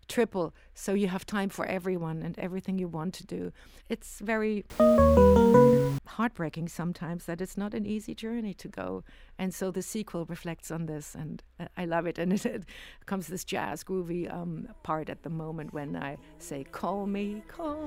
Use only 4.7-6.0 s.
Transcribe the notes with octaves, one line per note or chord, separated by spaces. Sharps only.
A#3 D#5
D#2 C#5
G3 B4
A#3 A#4
C#3 B4
C#3